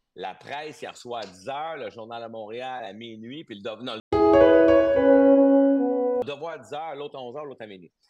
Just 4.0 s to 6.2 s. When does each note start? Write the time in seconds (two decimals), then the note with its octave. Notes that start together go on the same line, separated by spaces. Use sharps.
4.13 E4 G#4
4.33 C#5
4.41 B4
4.68 C#5
4.96 C#4 B4
5.37 C#4
5.79 B3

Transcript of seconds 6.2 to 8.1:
devoir à 10 heures, l'autre à 11 heures, l'autre à minuit.